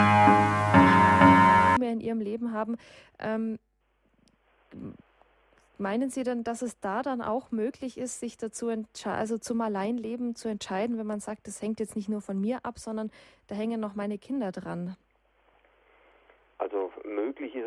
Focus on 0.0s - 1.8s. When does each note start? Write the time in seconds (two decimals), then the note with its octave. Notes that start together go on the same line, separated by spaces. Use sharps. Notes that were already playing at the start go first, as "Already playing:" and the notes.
Already playing: G#2 G#5
0.27 G#2
0.74 F#2
1.21 F#2